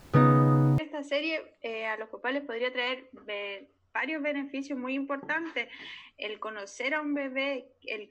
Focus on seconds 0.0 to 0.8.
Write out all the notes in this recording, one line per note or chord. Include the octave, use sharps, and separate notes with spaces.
C#3 B3 D#4